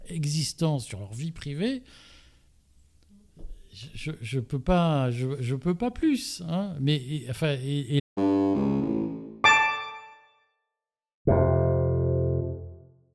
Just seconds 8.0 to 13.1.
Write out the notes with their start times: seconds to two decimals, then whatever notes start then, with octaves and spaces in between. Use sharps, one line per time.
8.17 G2
8.55 C#2
8.81 A1
9.44 A5 D6
11.27 F2 C3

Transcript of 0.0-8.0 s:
existence, sur leur vie privée, je, je peux pas, je, peux pas plus. hein. Mais et, enfin, et,